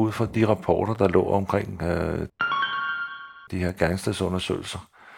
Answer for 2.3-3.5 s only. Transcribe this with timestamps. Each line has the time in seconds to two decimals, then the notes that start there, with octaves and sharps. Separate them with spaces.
2.41 F6
2.52 C#6
2.62 G6
2.73 F6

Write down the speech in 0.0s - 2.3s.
ud fra de rapporter, der lå omkring øh,